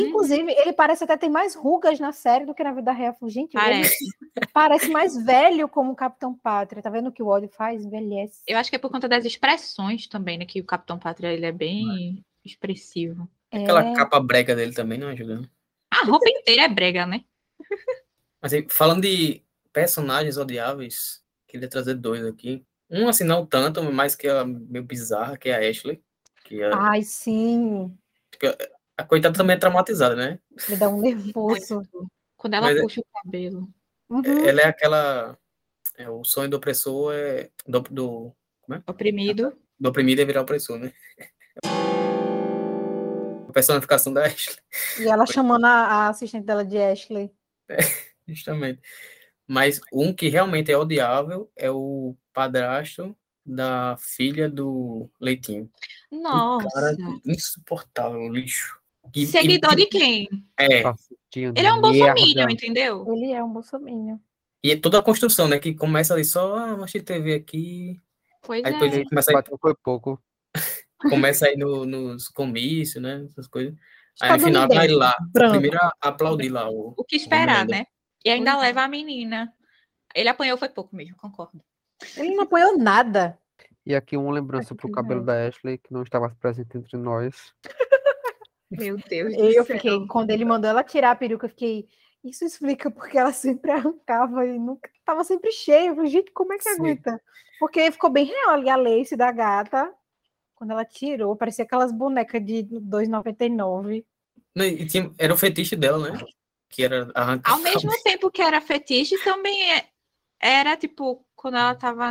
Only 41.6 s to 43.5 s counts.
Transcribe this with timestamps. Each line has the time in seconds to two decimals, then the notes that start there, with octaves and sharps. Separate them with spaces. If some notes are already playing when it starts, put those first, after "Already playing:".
41.63 C#3 E3 F3 G3 A3 B3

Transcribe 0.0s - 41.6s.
Inclusive, ele parece até ter mais rugas na série do que na vida real. Gente, ele Parece. parece mais velho como o Capitão Pátria. Tá vendo o que o ódio faz? Envelhece. Eu acho que é por conta das expressões também, né? Que o Capitão Pátria ele é bem expressivo. Aquela É. capa brega dele também não ajuda. né? A roupa inteira é brega, né? Mas aí, falando de personagens odiáveis, queria trazer dois aqui. Um, assim, não tanto, mas que é meio bizarra, que é a Ashley. Que é- Ai, sim. a coitada também é traumatizada, né? Me dá um nervoso. Quando ela Mas é- puxa o cabelo. Uhum. Ela é aquela. é, o sonho do opressor é. Do, do, Oprimido. do oprimido é virar opressor, né? É